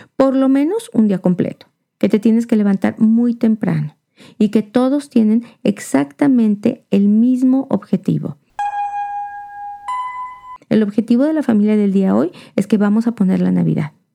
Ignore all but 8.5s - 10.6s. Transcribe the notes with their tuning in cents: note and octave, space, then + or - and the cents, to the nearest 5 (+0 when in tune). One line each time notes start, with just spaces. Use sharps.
G#5 -30
B5 +30